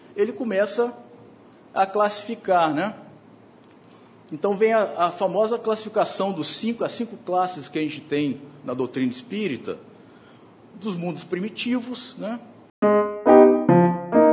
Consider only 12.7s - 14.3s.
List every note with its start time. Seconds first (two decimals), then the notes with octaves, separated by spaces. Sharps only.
12.82 G#3
13.26 B3 D#4 G4
13.69 F3
14.12 A#3 D#4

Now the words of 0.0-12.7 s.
ele começa a classificar, né? Então vem a, a, famosa classificação dos cinco, as cinco classes que a gente tem na doutrina espírita, dos mundos primitivos, né?